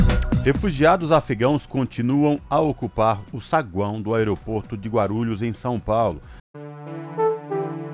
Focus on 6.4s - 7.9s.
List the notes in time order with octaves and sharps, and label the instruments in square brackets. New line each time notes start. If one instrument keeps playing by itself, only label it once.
[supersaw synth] D3
E3
[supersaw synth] D3 [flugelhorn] A4
[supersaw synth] E3 [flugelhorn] G4